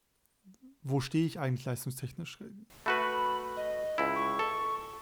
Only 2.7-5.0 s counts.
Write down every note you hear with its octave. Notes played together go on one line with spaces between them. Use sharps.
A3 F#4 B4 B5
D#5
C#2 E4
C#6
A4